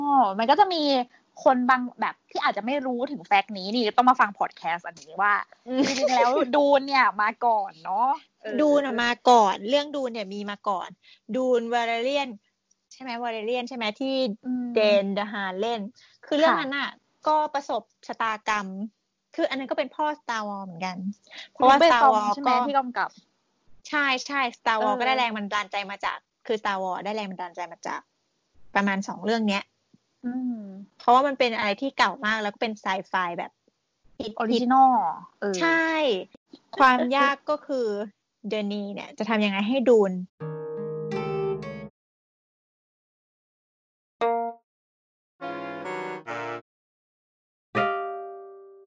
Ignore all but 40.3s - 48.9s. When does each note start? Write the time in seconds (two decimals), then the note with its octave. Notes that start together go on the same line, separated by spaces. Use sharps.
40.40 D#3 C#4 D4
40.77 G#3
41.11 C#2 G#3 A3 G4 A4
41.62 C#4
44.21 A#3
45.42 G#2 E3 C#4 F4
45.84 D#3 F#3 G3 C#4 D4 B4
46.27 A#2 D3 E5
47.75 G4 D5 D#5 F5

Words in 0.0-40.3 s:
มันก็จะมีคนบางแบบที่อาจจะไม่รู้ถึงแฟกต์นี้นี่ต้องมาฟังพอดแคสต์อันนี้ว่าจริงๆแล้วดูนเนี่ยมาก่อนเนาะเออดูนอะมาก่อน เรื่องดูนเนี่ยมีมาก่อนดูนวาเลเรียนใช่ไหมวาเลเรียนใช่ไหมที่อืมเดนดาฮาเล่นคือเรื่องค่ะนั้นอะก็ประสบชะตากรรม คืออันนั้นก็เป็นพ่อ Star Wars เหมือนกัน เพราะว่าเบ Star ซอง Wars ใช่ไหมก็ที่กำกับ ใช่ใช่ Star Wars เออก็ได้แรงบันดาลใจมาจาก คือ Star Wars ได้แรงบันดาลใจมาจาก ประมาณสองเรื่องเนี้ยอืมเพราะว่ามันเป็นอะไรที่เก่ามากแล้วก็เป็นไซไฟแบบฮิตออริจินอลเออใช่ความยากก็คือ เดนีเนี่ย จะทำยังไงให้ Dune